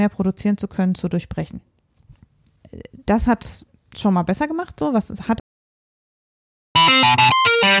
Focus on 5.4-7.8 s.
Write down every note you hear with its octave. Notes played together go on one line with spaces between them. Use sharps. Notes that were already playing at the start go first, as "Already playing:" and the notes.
E3
C4
B2
B2
C6
A#4
G3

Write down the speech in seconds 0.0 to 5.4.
mehr produzieren zu können, zu durchbrechen. Das hat schon mal besser gemacht, so, was hat